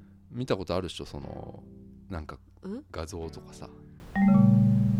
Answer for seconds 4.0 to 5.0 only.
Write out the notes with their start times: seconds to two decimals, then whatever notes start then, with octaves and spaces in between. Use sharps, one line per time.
4.16 G3
4.22 A3
4.28 C#3
4.34 A#2